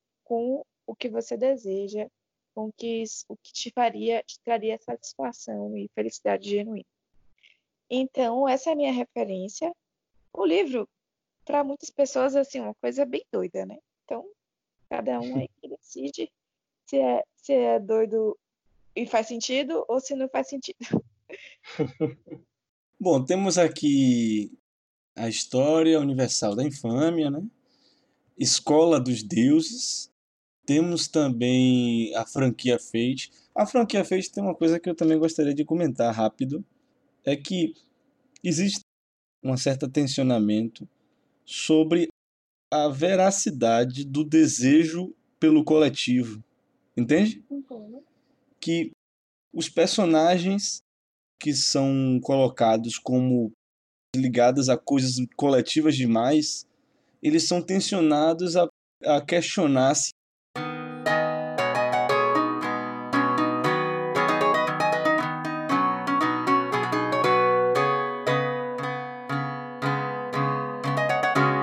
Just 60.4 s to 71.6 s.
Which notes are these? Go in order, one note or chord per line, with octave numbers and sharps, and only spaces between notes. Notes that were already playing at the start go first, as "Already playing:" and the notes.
D#3 B3
D#3 B3 D#5 G#5
B2 G#3 B3 C#5 F#5
D#5 G#5
C#5 F#5
B2 G#3 B3 G#4 C#5
D#4
B2 G#3 B3
B2 G#3 B3 C#4
D#4
D#3 F#3 B3 F#4 B4
D#3 F#3 B3 G#4 C#5
D#4 G#4
G#4 C#5
B4 D#5
D#3 F#3
D#5 G#5
B4 D#5
D#4
D#3 F#3 B3
D#4
B2 F#3 B3 C#4
C#4
B2 F#3 B3 D#4
C#4 F#4
B2 F#3 B3 G#4
F#4
D#4 G#4
C#5
B2 F#3 B3 F#4 B4
C#3 B3 G#4 C#5
C#3 B3 B4 D#5
C#3 B3
C#3 B3
C#3 G#3 B3
C#3 G#3 B3
C#3 G#3 B3
D#5 G#5
C#5 F#5
C#5 F#5
C#3 G#3 B3 C#4 F#4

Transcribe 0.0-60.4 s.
com o que você deseja, com que, o que te faria, te traria satisfação e felicidade genuína. Então, essa é a minha referência. O livro, para muitas pessoas, é assim, uma coisa bem doida, né? Então, cada um aí que decide se é, se é doido e faz sentido ou se não faz sentido. Bom, temos aqui a história universal da infâmia, né? Escola dos Deuses. Temos também a franquia Fate. A franquia Fate tem uma coisa que eu também gostaria de comentar rápido, é que existe um certo tensionamento sobre a veracidade do desejo pelo coletivo. Entende? Que os personagens que são colocados como ligados a coisas coletivas demais, eles são tensionados a, a questionar-se